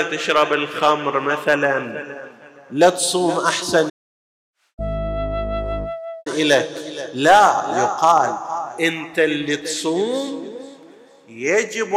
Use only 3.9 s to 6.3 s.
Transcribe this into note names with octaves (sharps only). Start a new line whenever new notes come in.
G#1 E5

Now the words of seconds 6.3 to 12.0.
الك لا يقال أنت اللي تصوم يجب